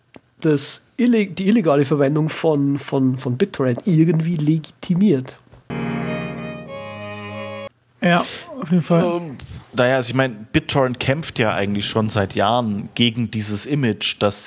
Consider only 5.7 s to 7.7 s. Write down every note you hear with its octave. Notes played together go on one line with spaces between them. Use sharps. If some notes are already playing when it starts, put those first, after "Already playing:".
Already playing: D#2 C#3 F3 A#3
D#5
D#5
G#2 G#3 C#5
D#5
C#5